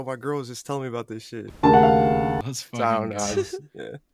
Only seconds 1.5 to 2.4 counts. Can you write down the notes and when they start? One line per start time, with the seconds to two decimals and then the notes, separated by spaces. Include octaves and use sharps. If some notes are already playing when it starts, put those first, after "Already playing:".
1.63 D#2 C#3 A3 A5
1.73 F#5
1.83 F5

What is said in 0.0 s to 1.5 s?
My girl was just telling me about this shit.